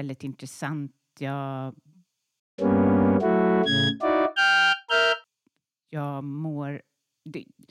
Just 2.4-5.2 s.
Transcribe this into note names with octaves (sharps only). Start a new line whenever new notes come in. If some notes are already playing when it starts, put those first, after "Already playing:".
G2 G3 A#3 B3 C#4
F#3 A3 E4 F#4
A2 C#3 G#6
D#4 E4 F#4 D5
G5 F6 G6
A#4 E5 F6 G6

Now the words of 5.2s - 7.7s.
jag mår det,